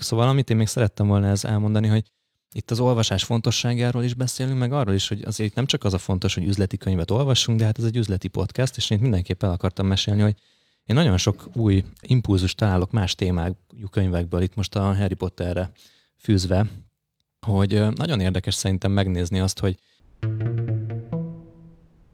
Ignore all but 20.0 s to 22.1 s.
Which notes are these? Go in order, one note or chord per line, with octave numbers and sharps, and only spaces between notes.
A2
A2
A#2
A#2
A2
A#2
E3